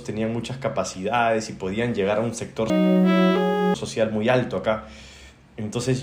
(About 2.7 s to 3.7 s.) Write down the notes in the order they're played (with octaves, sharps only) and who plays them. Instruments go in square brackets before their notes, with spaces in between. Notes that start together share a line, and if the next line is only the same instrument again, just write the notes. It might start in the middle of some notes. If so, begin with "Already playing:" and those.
Already playing: [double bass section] F#3 [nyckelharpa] D#4
[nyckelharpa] E4
G#4